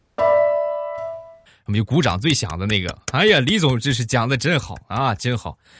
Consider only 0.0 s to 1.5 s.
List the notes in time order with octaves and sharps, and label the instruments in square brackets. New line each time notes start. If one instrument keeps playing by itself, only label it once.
[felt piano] D5 E5 B5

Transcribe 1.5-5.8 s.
我们就鼓掌最响的那个。哎呀，李总这是讲的真好啊，真好。